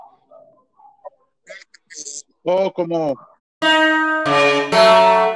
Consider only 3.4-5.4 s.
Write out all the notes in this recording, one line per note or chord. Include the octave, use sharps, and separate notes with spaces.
D#4
C#3
F#3 A3 A4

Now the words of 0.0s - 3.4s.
Oh, como